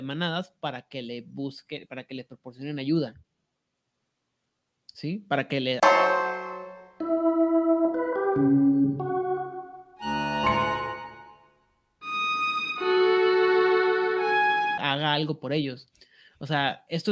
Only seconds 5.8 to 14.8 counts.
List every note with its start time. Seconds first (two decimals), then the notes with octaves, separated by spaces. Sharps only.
5.83 F#3 A4 C5
7.00 E4
7.94 B4
8.16 G4
8.36 C#3
9.00 F#4
10.02 D2 G#5 A#5 F#6
10.44 C6 C#7
12.04 D#6
12.79 F#4 A4
14.19 G#5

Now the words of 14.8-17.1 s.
haga algo por ellos. O sea, esto